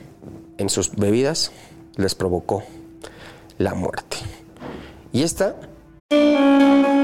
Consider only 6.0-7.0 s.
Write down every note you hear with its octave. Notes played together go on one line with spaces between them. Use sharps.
D4
C#4
C#4
C#4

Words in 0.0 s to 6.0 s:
en sus bebidas les provocó la muerte. Y esta